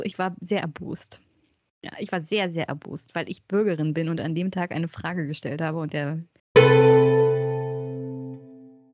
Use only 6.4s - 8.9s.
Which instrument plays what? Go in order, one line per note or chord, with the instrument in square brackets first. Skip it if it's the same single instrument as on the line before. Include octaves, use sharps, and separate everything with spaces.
[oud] C3 A4 B4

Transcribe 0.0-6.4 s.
Ich war sehr erbost. Ja, ich war sehr, sehr erbost, weil ich Bürgerin bin und an dem Tag eine Frage gestellt habe und der